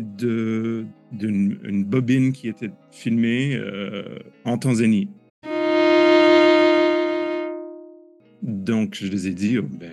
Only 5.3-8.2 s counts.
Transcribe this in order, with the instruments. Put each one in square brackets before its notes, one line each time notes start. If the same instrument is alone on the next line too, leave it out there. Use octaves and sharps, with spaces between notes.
[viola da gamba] D#4 F4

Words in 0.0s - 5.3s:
d'une bobine qui était filmée en Tanzanie.